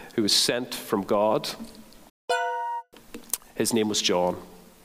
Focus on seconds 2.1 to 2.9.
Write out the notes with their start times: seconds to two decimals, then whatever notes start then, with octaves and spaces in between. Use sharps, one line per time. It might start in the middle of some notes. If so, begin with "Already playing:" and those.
2.29 B4 F5 A#5 F#6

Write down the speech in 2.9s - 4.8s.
His name was John.